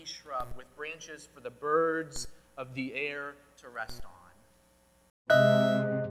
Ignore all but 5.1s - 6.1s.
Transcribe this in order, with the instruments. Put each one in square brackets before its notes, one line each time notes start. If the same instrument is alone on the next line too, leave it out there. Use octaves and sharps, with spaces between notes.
[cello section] C3 G#3 [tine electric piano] D#5 F#6 [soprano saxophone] E5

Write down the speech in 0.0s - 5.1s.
shrub with branches for the birds of the air to rest on.